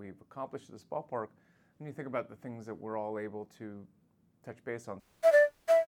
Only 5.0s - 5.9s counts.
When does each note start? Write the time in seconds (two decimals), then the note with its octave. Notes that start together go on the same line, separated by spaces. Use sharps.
5.24 E5
5.32 D5
5.68 E5